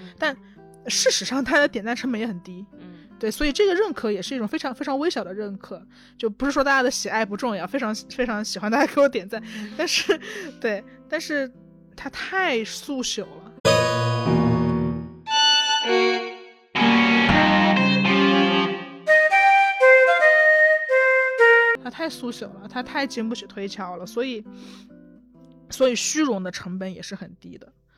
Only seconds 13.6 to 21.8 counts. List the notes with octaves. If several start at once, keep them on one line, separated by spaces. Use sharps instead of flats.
A#2 B4 C#5 D#5
E2 B2 A#3
A5 F#6
A#3 F#4
B2 G3 A#3 C#4
F2 G3 D#4
C#3 C5
F3 C#4 G4
D#5
G5
C5
F5
D#5
C5
A#4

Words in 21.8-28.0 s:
它太速朽了，他太经不起推敲了，所以，所以虚荣的成本也是很低的。